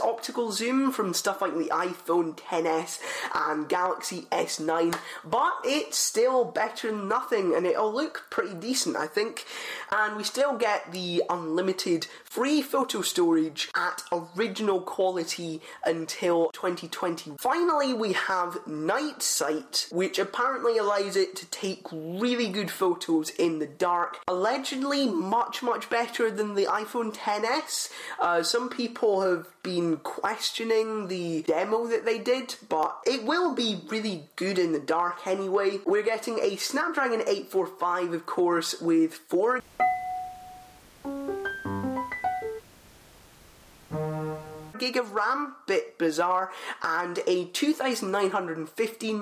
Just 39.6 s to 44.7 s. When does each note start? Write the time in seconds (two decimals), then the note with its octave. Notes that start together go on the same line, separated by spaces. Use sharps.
39.80 F#5
41.05 C#4
41.28 G4
41.45 G6
41.65 G2
41.83 C4
41.96 B5
42.12 B6
42.24 F#5
42.42 A4
43.90 D#3